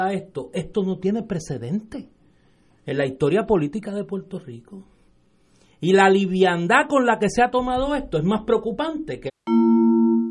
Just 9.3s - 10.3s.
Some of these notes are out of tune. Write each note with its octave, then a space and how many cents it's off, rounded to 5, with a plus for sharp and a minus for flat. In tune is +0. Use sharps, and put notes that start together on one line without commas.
A#3 -20 E4 +40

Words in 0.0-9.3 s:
a esto, esto no tiene precedente en la historia política de Puerto Rico. Y la liviandad con la que se ha tomado esto es más preocupante que